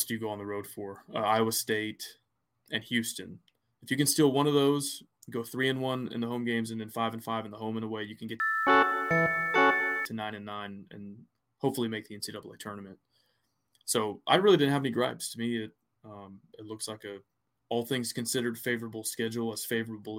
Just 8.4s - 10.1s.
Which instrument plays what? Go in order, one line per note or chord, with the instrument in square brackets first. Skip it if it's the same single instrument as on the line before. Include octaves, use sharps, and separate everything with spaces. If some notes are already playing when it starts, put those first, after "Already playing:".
Already playing: [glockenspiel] E6 A6
[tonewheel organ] C#4 F#4 A4
[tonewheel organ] E3 [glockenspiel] A6 C#7
[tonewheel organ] C#4 F#4 A4 [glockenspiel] A6 C#7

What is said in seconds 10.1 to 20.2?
to nine and nine and hopefully make the NCAA tournament. So I really didn't have any gripes. To me, it um, it looks like a all things considered favorable schedule, as favorable